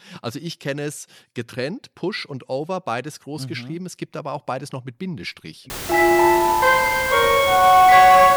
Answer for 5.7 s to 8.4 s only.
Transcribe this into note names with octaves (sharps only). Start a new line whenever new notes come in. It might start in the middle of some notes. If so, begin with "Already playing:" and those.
F4 E5 G#5 B6
A5 B5
C5
A#4 C#5 C#6
F#5
C#5 B6